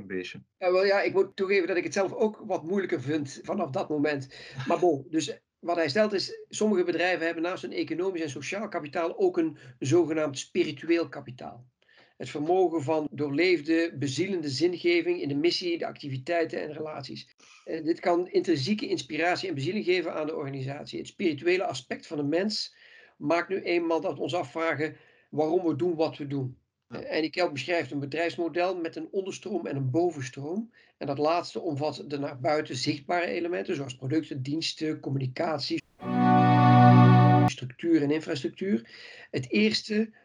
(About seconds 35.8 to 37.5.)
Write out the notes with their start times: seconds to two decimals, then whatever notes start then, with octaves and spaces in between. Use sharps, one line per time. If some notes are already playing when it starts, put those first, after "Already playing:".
36.01 B2 F#3 B3 D4 F#4